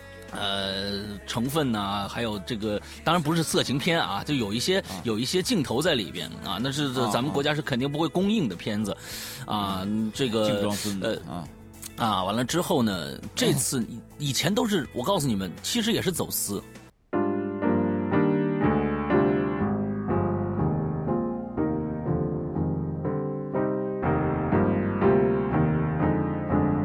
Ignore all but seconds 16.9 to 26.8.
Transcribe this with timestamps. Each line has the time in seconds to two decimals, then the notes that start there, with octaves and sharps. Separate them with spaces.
17.13 G#2 G3 D4 F4
17.62 G2 F3 A#3 D4
18.11 D#3 G3 A#3 D4
18.61 D2 D3 G#3
19.10 D2 C3 G3 D4 F4
19.59 G#1 G#2 G3
20.08 G1 G2 F3 G#3
20.57 F1 D#2 D#3 G#3
21.07 A#1 A#2 G#3 C4 F4
21.56 F1 D#2 D#3 A#3 D#4
22.06 F1 D#2 D3 F3
22.55 F1 F2 D#3 G#3
23.04 D3 G3 C4
23.53 C3 G3 C4 D#4 G4
24.02 F1 D#2 D#3 A#3 D#4
24.52 G#1 G2 F3 A#3 D#4
25.01 D2 C3 G3 A#3 F4
25.50 F1 D#2 D#3
26.00 F2 D3 G#3 D#4
26.49 G1 F2 D3 G#3 D4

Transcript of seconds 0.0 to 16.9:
呃成分呐，还有这个当然不是色情片啊，就有一些有一些镜头在里边啊，那是咱们国家是肯定不会供应的片子啊，这个呃啊。啊，完了之后呢，这次以前都是我告诉你们，其实也是走私。